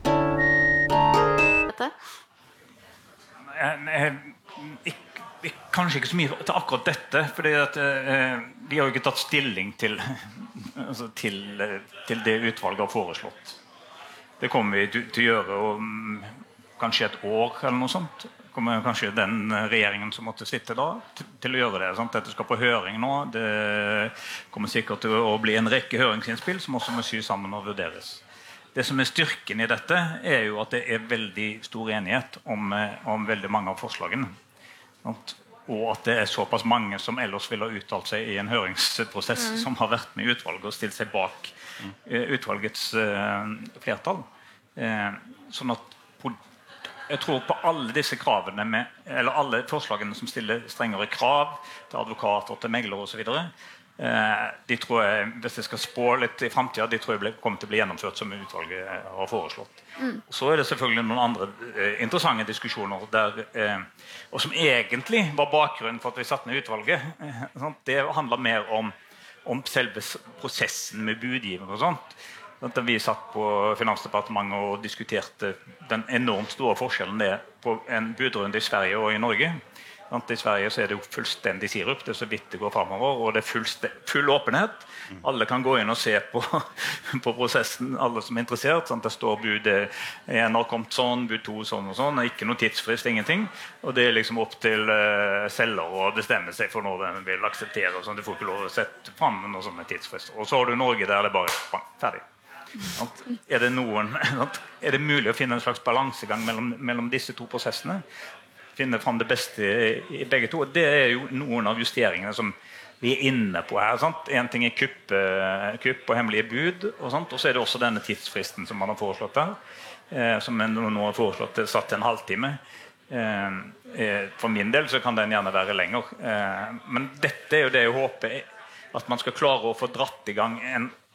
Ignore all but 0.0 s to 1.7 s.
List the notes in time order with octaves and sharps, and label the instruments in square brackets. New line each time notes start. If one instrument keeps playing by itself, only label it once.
[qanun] D3 C#4 E4 [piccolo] A5
[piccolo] A#6
[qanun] D3 A3 [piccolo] A#5
[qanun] G#4 A#4 C5
[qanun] D#4 B4 [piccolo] E7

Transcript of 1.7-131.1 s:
dette? Jeg, jeg, kanskje ikke så mye til akkurat dette. fordi eh, De har jo ikke tatt stilling til, altså til, til, det utvalget har foreslått. Det kommer vi til, å gjøre om kanskje et år eller noe sånt. kommer kanskje den regjeringen som måtte sitte da, til, å gjøre det. Sant? Dette skal på høring nå. Det kommer sikkert til å bli en rekke høringsinnspill som også må sy sammen og vurderes. Det som er Styrken i dette er jo at det er veldig stor enighet om, eh, om veldig mange av forslagene. Og at det er såpass mange som ellers ville ha uttalt seg i en høringsprosess, mm. som har vært med i utvalget og stilt seg bak mm. utvalgets uh, flertall. Uh, sånn at på, jeg tror på alle disse kravene med, eller alle forslagene som stiller strengere krav til advokater, til meglere osv., Eh, de tror jeg, Hvis jeg skal spå litt i framtida, de tror jeg kommer til å bli gjennomført som utvalget eh, har foreslått. Mm. Så er det selvfølgelig noen andre eh, interessante diskusjoner der, eh, og som egentlig var bakgrunnen for at vi satte ned utvalget. Eh, det handler mer om, om, selve prosessen med budgiver og sånt. Da vi satt på Finansdepartementet og diskuterte den enormt store forskjellen det er på en budrunde i Sverige og i Norge. I Sverige er det jo fullstendig sirup. Det er så vidt det går framover. Og det er full, åpenhet. Alle kan gå inn og se på, på prosessen, alle som er interessert. Sant? Det står bud én har kommet sånn, bud to sånn og sånn. Ikke noen tidsfrist, ingenting. Og det er liksom opp til uh, selger å bestemme seg for når den vil akseptere. Sånn. Du får ikke lov å sette fram noen sånne tidsfrister. Og så har du Norge der det er bare ferdig. Er det, noen, er det mulig å finne en slags balansegang mellom, mellom disse to prosessene? Finne fram det beste i begge to. Det er jo noen av justeringene som vi er inne på her. Én En ting er kupp, eh, kupp og hemmelige bud, og, og, så er det også denne tidsfristen som man har foreslått her. Eh, som nå har foreslått satt til en halvtime. Eh, for min del så kan den gjerne være lenger. Eh, men dette er jo det jeg håper at man skal klare å få dratt i gang en